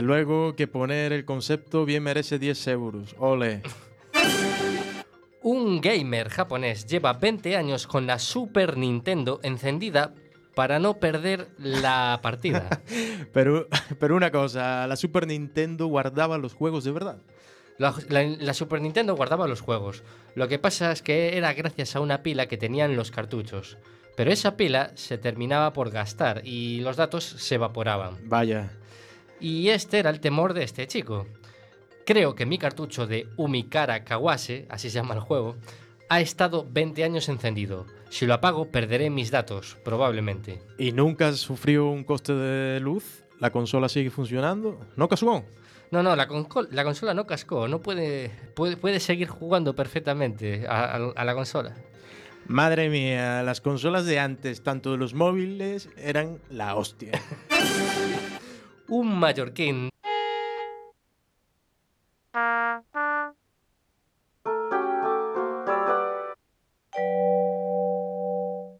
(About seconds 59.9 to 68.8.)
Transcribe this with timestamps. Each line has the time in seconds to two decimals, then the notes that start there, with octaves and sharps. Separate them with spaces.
60.05 G#4 A#4
62.35 A#3
62.96 D4
64.45 A3 A#4
64.71 C#4 F#4 G4 G5
65.02 A3 G#5 D6
65.34 A#3 F#4 C5
65.67 G3 C#5 D5 E6
65.86 G4 B4 D5 F#5
66.93 F#3 B4 D5 G5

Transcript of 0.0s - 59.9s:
luego que poner el concepto bien merece 10 euros. Ole. Un gamer japonés lleva 20 años con la Super Nintendo encendida para no perder la partida. Pero, pero una cosa, la Super Nintendo guardaba los juegos de verdad. La, la- la Super Nintendo guardaba los juegos. Lo que pasa es que era gracias a una pila que tenían los cartuchos. Pero esa pila se terminaba por gastar y los datos se evaporaban. Vaya. Y este era el temor de este chico. Creo que mi cartucho de Umikara Kawase, así se llama el juego, ha estado 20 años encendido. Si lo apago perderé mis datos, probablemente. ¿Y nunca sufrió un coste de luz? ¿La consola sigue funcionando? ¿No casugón? No, no, la, conco- la consola no cascó, no puede, puede, puede seguir jugando perfectamente a- a- a la consola. Madre mía, las consolas de antes, tanto de los móviles, eran la hostia. Un mallorquín